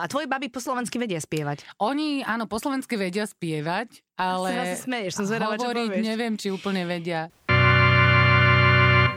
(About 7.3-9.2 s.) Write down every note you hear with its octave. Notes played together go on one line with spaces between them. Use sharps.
F#2 B2 D5 C6 F6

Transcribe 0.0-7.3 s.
A tvoji baby po slovensky vedia spievať? Oni, áno, po slovensky vedia spievať, ale... Sa smeješ, som zvedavá, čo povieš. neviem, či úplne vedia.